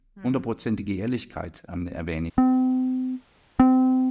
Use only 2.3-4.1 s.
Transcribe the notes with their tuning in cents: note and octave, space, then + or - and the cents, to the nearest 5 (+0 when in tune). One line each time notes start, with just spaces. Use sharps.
C4 -35
C4 -25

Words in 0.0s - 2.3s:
Mhm. Hundertprozentige Ehrlichkeit erwähne